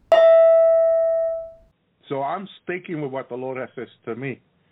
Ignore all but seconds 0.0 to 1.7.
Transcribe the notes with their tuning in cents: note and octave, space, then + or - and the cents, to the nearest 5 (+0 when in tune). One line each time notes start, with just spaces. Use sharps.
E5 -5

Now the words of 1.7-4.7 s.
So I'm speaking with what the Lord has said to me.